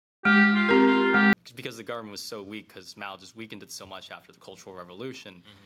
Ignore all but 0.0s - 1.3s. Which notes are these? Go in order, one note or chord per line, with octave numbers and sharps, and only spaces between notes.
G#3 G4
F4
C4 G4 A#4
F4
G#3 G4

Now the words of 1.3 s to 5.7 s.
because the government was so weak because Mao just weakened it so much after the Cultural Revolution,